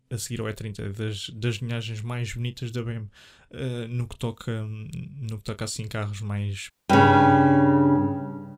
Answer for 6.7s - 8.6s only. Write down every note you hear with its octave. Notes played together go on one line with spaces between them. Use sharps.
G2 C#3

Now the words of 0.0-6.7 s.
a seguir ao E30 das, das linhagens mais bonitas da BM uh, no que toca no que toca assim carros mais,